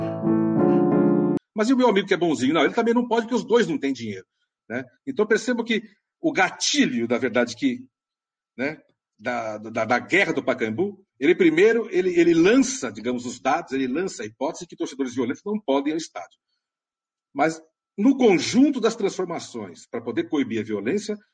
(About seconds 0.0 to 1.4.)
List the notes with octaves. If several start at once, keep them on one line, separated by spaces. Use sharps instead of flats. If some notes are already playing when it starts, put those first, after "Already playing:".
Already playing: A2 E3 A3
A2 E3 A3
D3 F3 G#3 C#4 F4
D3 F3 G#3 C#4 F4